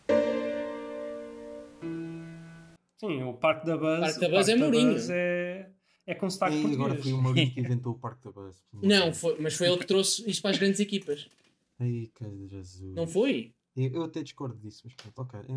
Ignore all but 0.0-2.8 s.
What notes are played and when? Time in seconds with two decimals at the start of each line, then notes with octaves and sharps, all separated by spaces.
0.09 A#3 D4 C5 D5
1.82 E3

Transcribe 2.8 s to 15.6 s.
Sim, o Parque da Buzz, Parque da o Buzz é Mourinho. É, é com sotaque agora português. foi o Mourinho que inventou o Parque da Buzz. Não, foi, mas foi ele que trouxe isto para as grandes equipas. Ai, que Jesus. Não foi? Eu, eu até discordo disso, mas pronto, ok.